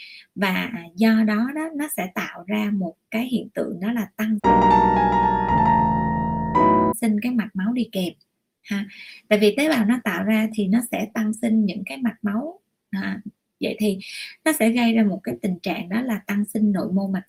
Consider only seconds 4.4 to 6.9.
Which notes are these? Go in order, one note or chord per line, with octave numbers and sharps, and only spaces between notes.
B1 B2 G3 A#3 D4 A#5
A#5
A5
G#5
A#5
A5
E1 D2 C#3 A#5
A5
A#5
A2 F#3 B3 D#4 B5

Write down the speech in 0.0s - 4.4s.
và do đó đó, nó sẽ tạo ra một cái hiện tượng đó là tăng